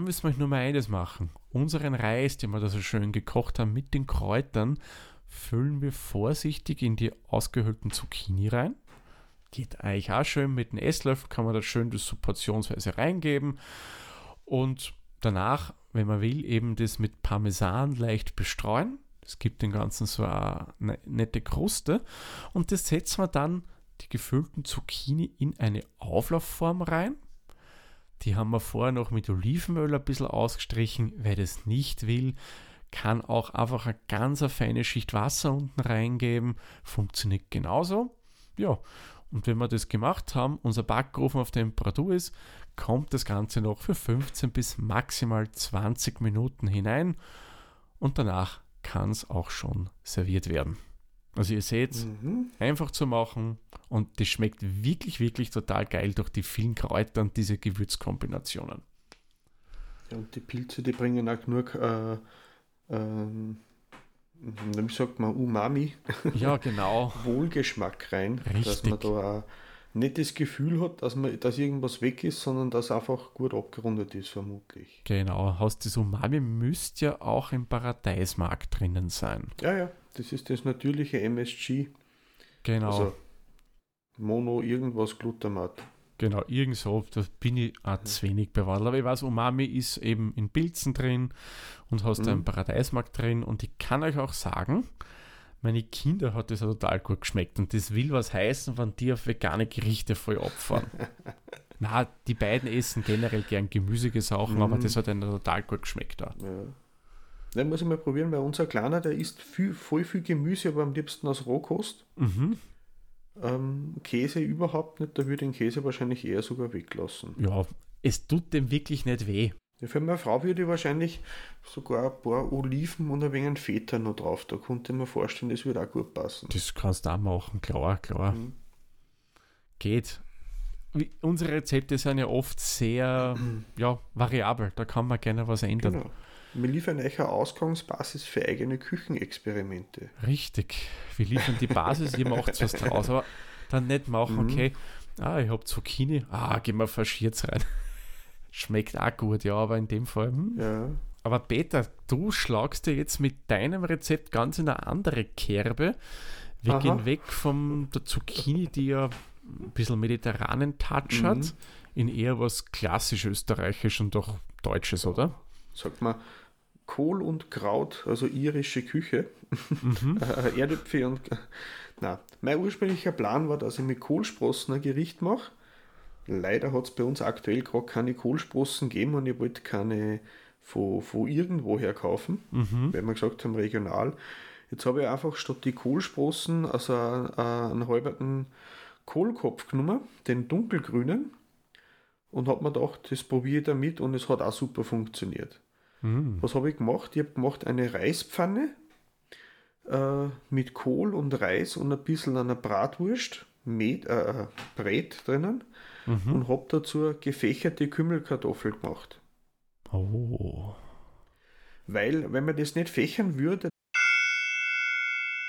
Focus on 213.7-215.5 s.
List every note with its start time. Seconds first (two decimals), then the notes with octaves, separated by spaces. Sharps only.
213.94 F6 F#6 C7 C#7 E7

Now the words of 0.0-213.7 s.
müssen wir nur mal eines machen. Unseren Reis, den wir da so schön gekocht haben, mit den Kräutern, füllen wir vorsichtig in die ausgehöhlten Zucchini rein. Geht eigentlich auch schön mit einem Esslöffel, kann man da schön das so portionsweise reingeben. Und danach, wenn man will, eben das mit Parmesan leicht bestreuen es gibt dem Ganzen so eine nette Kruste und das setzen wir dann die gefüllten Zucchini in eine Auflaufform rein. Die haben wir vorher noch mit Olivenöl ein bisschen ausgestrichen. Wer das nicht will, kann auch einfach eine ganz feine Schicht Wasser unten reingeben. Funktioniert genauso. Ja, und wenn wir das gemacht haben, unser Backofen auf Temperatur ist, kommt das Ganze noch für 15 bis maximal 20 Minuten hinein und danach kann es auch schon serviert werden. Also ihr seht, mhm. einfach zu machen und das schmeckt wirklich, wirklich total geil durch die vielen Kräuter und diese Gewürzkombinationen. Ja, und die Pilze, die bringen auch nur, äh, äh, wie sagt man, Umami. Ja, genau. Wohlgeschmack rein, Richtig. dass man da auch nicht das Gefühl hat, dass, man, dass irgendwas weg ist, sondern dass einfach gut abgerundet ist, vermutlich. Genau, hast das Umami müsste ja auch im Paradeismark drinnen sein. Ja, ja, das ist das natürliche MSG. Genau. Also Mono irgendwas Glutamat. Genau, irgend so, da bin ich auch mhm. zu wenig bewahrt. Aber ich weiß, Umami ist eben in Pilzen drin und hast mhm. da einen Paradeismark drin und ich kann euch auch sagen, meine Kinder hat das total gut geschmeckt und das will was heißen, wenn die auf vegane Gerichte voll abfahren. Na, die beiden essen generell gern gemüsige Sachen, aber das hat ihnen total gut geschmeckt. Auch. Ja. Den muss ich mal probieren, weil unser Kleiner, der isst viel, voll viel Gemüse, aber am liebsten aus Rohkost. Mhm. Ähm, Käse überhaupt nicht, da würde ich den Käse wahrscheinlich eher sogar weglassen. Ja, es tut dem wirklich nicht weh. Ja, für meine Frau würde ich wahrscheinlich sogar ein paar Oliven und ein wenig Feta noch drauf. Da konnte ich mir vorstellen, das würde auch gut passen. Das kannst du auch machen, klar, klar. Mhm. Geht. Unsere Rezepte sind ja oft sehr ja, variabel, da kann man gerne was ändern. Genau. Wir liefern euch eine Ausgangsbasis für eigene Küchenexperimente. Richtig. Wir liefern die Basis, ihr macht was draus, aber dann nicht machen, Mhm. okay, ah, ich hab Zucchini, ah, gehen wir faschiert's rein. Schmeckt auch gut, ja, aber in dem Fall, hm. Ja, Aber Peter, du schlagst dir jetzt mit deinem Rezept ganz in eine andere Kerbe. Wir Aha. gehen weg von der Zucchini, die ja ein bisschen mediterranen Touch Mhm. hat, in eher was klassisch österreichisch und doch deutsches, oder? sagt man Kohl und Kraut, also irische Küche. Äh, Erdäpfel und. Na, mein ursprünglicher Plan war, dass ich mit Kohlsprossen ein Gericht mache. Leider hat es bei uns aktuell gerade keine Kohlsprossen gegeben und ich wollte keine von, von irgendwoher kaufen, weil wir gesagt haben, regional. Jetzt habe ich einfach statt die Kohlsprossen also einen, einen halberten Kohlkopf genommen, den dunkelgrünen, und habe mir gedacht, das probiere ich damit und es hat auch super funktioniert. Was habe ich gemacht? Ich habe gemacht eine Reispfanne äh, mit Kohl und Reis und ein bisschen einer Bratwurst, Met, äh, Brät drinnen und habe dazu gefächerte Kümmelkartoffel gemacht. Oh. Weil, wenn man das nicht fächern würde,